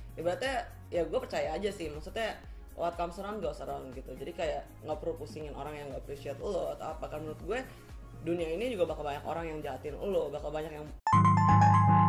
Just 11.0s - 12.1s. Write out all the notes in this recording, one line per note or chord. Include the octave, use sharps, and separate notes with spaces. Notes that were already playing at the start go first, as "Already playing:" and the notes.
A5
G#2 D#3 F#3 C6
C6
A5
G#2 D#3 F#3 G#5
G#5
C6
D#3 F#3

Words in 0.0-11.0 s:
Ibaratnya ya gue percaya aja sih. Maksudnya what comes around goes around gitu. Jadi kayak nggak perlu pusingin orang yang nggak appreciate lo atau apa. Kan menurut gue dunia ini juga bakal banyak orang yang jahatin lo bakal banyak yang